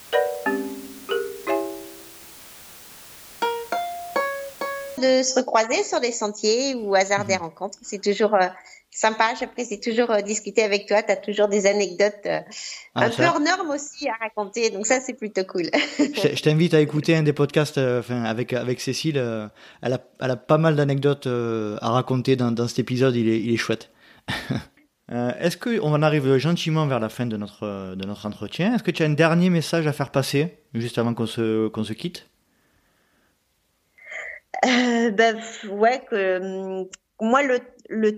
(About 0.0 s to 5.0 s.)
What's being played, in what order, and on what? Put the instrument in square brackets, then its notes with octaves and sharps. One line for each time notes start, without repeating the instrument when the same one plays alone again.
[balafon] A#4 B4 D5 D#5 F#5 B5
G#3 C4 C#4 G4
G4 G#4 A#4
E4 G4 C#5 E5 G#5
[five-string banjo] A#4
F5
C#5
C#5